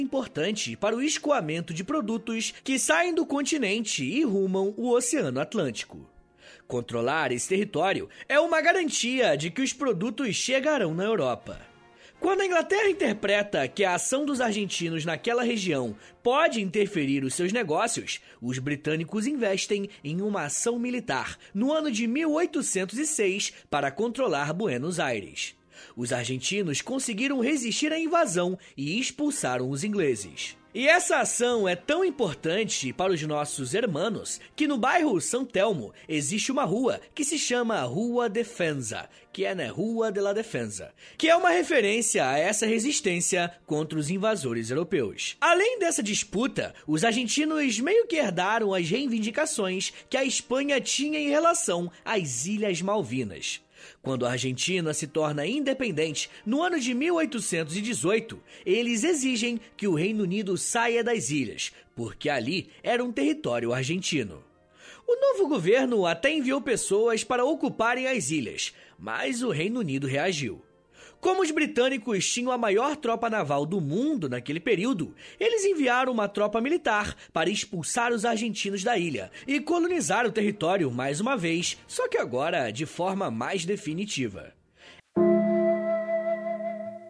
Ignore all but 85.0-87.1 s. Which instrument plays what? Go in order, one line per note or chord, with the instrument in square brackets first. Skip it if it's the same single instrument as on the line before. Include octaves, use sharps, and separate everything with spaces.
[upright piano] F3 G#3 F4 [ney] E5